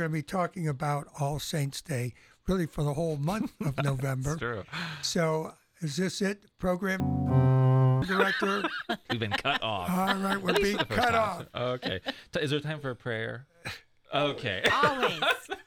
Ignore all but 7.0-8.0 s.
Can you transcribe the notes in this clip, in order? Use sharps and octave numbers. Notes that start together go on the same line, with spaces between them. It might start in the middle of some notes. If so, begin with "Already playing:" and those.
Already playing: F2 C#3 F#3 B3
C3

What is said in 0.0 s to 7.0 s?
going to be talking about All Saints Day, really for the whole month of November. True. So, is this it, Program